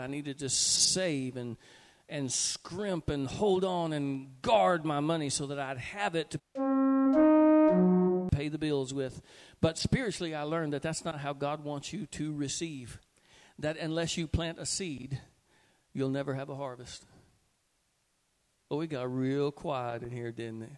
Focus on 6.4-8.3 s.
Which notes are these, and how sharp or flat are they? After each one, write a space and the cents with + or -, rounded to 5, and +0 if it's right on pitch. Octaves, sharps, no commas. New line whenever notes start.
C4 +45
D#4 -10
F#3 -30